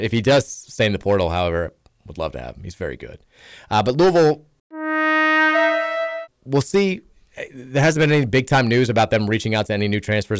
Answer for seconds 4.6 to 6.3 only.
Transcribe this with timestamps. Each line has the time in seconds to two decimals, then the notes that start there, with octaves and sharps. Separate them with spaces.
4.73 D#4
5.54 E5